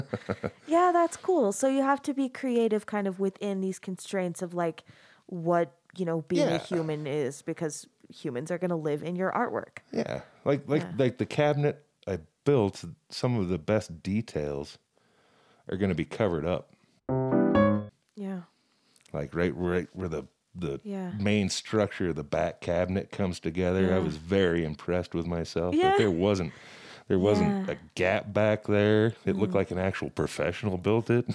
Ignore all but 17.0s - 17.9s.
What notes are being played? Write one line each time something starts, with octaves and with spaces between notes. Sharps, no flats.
C3
E3 G3 B3 D4
G#2 C#5